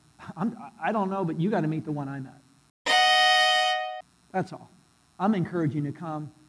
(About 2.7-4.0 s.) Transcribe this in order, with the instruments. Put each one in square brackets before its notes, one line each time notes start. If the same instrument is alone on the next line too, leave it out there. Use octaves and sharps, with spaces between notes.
[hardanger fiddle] D#5 F#5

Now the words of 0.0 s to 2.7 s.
I'm, I don't know, but you got to meet the one I met.